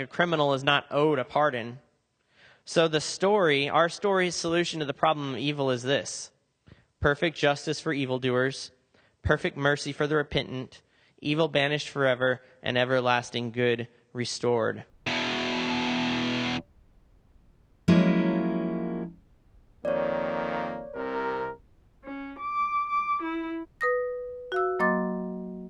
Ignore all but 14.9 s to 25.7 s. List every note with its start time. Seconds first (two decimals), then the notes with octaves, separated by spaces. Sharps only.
15.07 E2 B2
17.88 F3 F#3 G#3 A#3 C#4 E4
19.85 F2 D#3 A#3 C#5 D5
20.94 C2 C3 A#4
22.04 C#4
22.39 D6
22.90 D6
23.22 E4
23.81 B4 D#6 A#6
24.52 F#4 F5 E6
24.79 F#3 A#3 D#5 C6 D6 A6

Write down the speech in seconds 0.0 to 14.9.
a criminal is not owed a pardon. So the story, our story's solution to the problem of evil is this perfect justice for evildoers, perfect mercy for the repentant, evil banished forever, and everlasting good restored.